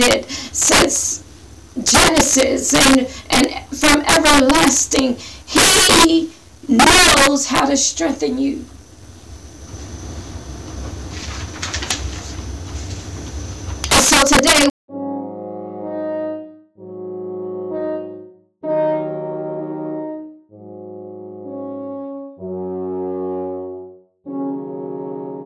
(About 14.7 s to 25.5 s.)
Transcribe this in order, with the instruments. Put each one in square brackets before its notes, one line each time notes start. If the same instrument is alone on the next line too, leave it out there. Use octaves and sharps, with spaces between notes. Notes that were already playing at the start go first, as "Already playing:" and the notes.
[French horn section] G#2 F#3 C#4
D#4
G#2 F#3
D#4
D#2 D#3 F#3 D#4
D#4
G#2 F#3
C#4
F#2 F#3
D#2 C#3 F#3 C#4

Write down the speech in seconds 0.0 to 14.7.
it since Genesis and, and from everlasting. He knows how to strengthen you. Today